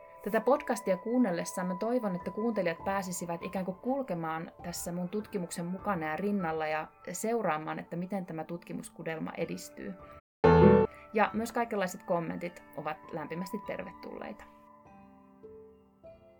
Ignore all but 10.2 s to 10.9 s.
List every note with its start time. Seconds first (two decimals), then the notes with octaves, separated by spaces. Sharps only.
10.44 E2 A4
10.61 B2 G3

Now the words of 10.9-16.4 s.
Ja myös kaikenlaiset kommentit ovat lämpimästi tervetulleita.